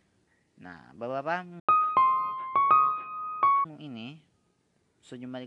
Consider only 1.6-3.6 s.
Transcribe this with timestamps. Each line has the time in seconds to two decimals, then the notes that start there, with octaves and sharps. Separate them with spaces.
1.69 D#6
1.97 C6
2.56 C#6
2.71 D#6
3.43 C#6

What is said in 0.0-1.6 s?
Nah, beberapa